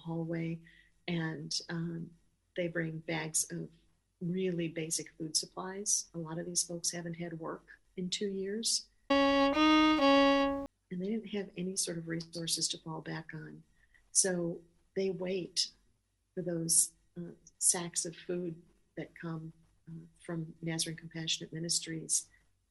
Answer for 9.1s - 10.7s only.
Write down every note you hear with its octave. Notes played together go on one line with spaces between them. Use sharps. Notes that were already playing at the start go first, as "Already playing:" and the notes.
Already playing: C#4
D#4
C#4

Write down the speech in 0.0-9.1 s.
hallway. And um, they bring bags of really basic food supplies. A lot of these folks haven't had work in two years